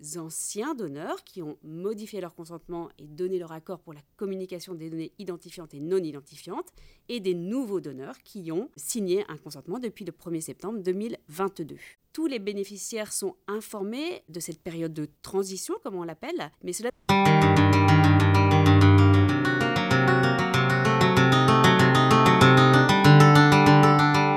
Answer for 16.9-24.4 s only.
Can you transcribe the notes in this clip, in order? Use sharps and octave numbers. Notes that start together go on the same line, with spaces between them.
G3
D#3
G2
G2
G3
D#3
G2
G2
G3
D#3
G2
G2
A#3
F#3
C3
F#4
A#3
F#3
C3
F#4
A#3
F#3
C3
F#4
A3
F#3
C3
D#4
A3
F#3
C3
D#4
A3
F#3
C3
D#4
D4
G3
D3
A4
D4
G3
D3
A4
D4
G3